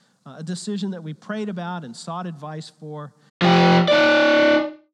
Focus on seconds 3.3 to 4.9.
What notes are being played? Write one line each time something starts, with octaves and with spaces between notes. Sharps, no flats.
F3 G4
D#4 D5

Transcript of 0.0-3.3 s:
Uh, a decision that we prayed about and sought advice for,